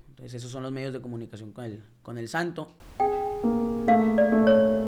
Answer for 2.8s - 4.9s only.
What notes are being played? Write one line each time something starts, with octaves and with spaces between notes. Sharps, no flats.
G#4 G5
A#3
A3 F5
D5
A3
C#5